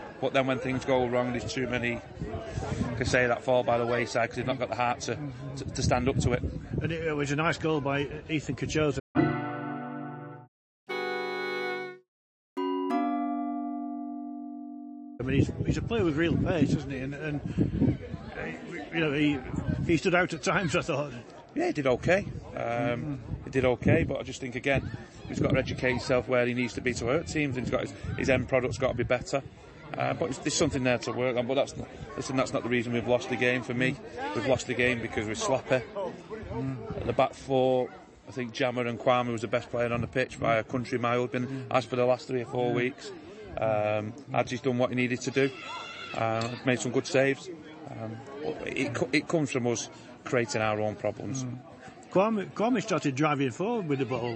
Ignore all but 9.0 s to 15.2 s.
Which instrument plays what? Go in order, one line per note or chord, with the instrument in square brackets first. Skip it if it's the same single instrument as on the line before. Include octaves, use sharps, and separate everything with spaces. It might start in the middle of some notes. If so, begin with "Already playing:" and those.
[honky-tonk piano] B2 D3 F4 B6
[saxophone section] D3 G3 B3 F#4 G#4 B4
[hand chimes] C#4 F#4 B5
B3 D4 F5 D6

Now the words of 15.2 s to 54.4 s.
I mean, he's, he's a player with real pace, isn't he? And, and you know, he, he stood out at times, I thought. Yeah, he did okay. Um, he did okay, but I just think again, he's got to educate himself where he needs to be to hurt teams, and he's got his, his end product's got to be better. Uh, but there's something there to work on. But that's not, listen, that's not the reason we've lost the game. For me, we've lost the game because we're sloppy. Mm. At the back four, I think Jammer and Kwame was the best player on the pitch by a country mile. Been as for the last three or four weeks. Um, Hadji's done what he needed to do. Uh, made some good saves. Um, it, it comes from us creating our own problems. Mm. Kwame, started driving forward with the ball.